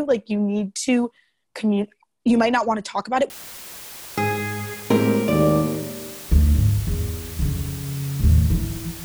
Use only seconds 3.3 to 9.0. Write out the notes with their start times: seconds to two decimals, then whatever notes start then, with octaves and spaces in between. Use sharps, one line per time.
4.17 G#2 G#4
4.90 A2 G#3 A#3 C4 G4 A#4
5.28 D#2 D5
6.31 D2
6.55 G#1
6.87 E2
7.39 F2 C#3
8.19 D#2 A2
8.50 E3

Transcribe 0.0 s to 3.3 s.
Like you need to communicate you might not want to talk about it.